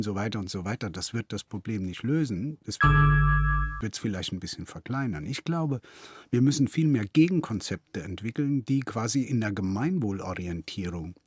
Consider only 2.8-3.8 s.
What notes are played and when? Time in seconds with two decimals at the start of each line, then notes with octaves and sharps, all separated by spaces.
2.81 G#1 D3 D6 E6 G#6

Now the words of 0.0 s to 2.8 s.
so weiter und so weiter, das wird das Problem nicht lösen. Das